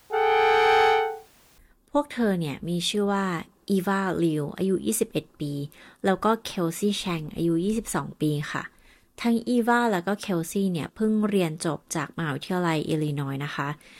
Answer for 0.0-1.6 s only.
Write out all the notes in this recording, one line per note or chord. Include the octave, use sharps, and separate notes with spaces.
G#4 A4 F#5 G5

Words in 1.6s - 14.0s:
พวกเธอเนี่ยมีชื่อว่าอีวาลิวอายุ 21 ปี แล้วก็เคลซี่แชงอายุ 22 ปีค่ะ ทั้งอีวาแล้วก็เคลซี่เนี่ยเพิ่งเรียนจบจากมหาวิทยาลัยอิลลินอยส์นะคะ